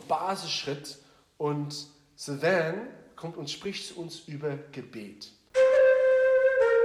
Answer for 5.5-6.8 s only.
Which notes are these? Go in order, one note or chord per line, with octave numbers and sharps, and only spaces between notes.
C5
D5
C5
A#4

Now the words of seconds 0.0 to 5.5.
Basisschritt und Sylvain kommt und spricht zu uns über Gebet.